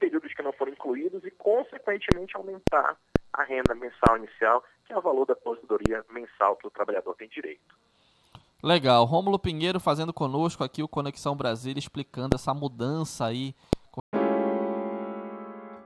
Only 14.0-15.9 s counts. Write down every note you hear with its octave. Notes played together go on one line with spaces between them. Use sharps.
G#3 A3 C#4 E4 F4 G4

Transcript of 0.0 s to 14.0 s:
períodos que não foram incluídos e, consequentemente, aumentar a renda mensal inicial, que é o valor da aposentadoria mensal que o trabalhador tem direito. Legal. Rômulo Pinheiro fazendo conosco aqui o Conexão Brasília, explicando essa mudança aí com